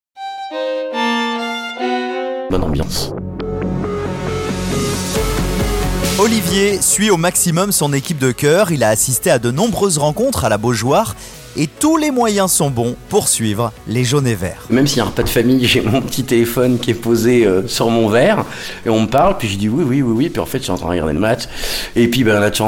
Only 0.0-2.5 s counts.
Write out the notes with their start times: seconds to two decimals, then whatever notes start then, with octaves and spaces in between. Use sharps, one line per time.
0.18 G5
0.51 D#4 C5
0.92 A#3 A5
1.38 F5
1.77 B3 F#4
2.12 C4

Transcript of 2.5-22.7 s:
bonne ambiance. Olivier suit au maximum son équipe de cœur, il a assisté à de nombreuses rencontres à la Beaujoire et tous les moyens sont bons pour suivre les jaunes et verts. Même s'il n'y a un repas de famille, j'ai mon petit téléphone qui est posé euh, sur mon verre et on me parle, puis je dis oui, oui, oui, oui, puis en fait je suis en train de regarder le match et puis ben, il y en a toujours